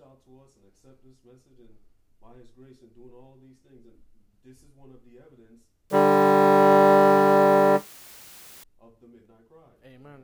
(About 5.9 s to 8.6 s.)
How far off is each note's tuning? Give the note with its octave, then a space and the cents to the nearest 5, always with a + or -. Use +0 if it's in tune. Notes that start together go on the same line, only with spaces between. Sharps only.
D3 +0 G3 +0